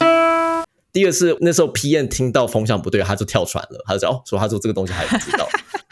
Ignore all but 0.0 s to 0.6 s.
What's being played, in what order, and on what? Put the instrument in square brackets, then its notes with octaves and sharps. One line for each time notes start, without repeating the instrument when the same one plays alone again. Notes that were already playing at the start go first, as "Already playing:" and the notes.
[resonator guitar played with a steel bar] E4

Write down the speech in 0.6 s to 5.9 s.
第一个是那时候 PM 听到风向不对，他就跳船了，他就讲哦，说他说这个东西还不知道。